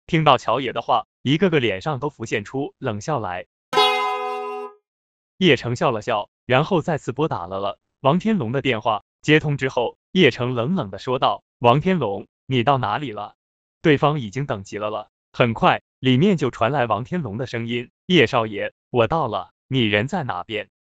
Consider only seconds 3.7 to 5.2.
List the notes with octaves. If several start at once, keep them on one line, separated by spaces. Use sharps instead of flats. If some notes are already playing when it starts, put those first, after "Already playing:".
B3 G#4